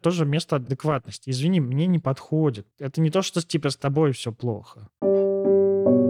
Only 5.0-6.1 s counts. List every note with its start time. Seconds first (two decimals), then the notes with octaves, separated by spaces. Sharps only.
5.02 G3 D5
5.45 G3
5.85 B2 C#5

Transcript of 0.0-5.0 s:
тоже место адекватности. Извини, мне не подходит. Это не то, что типа с тобой все плохо.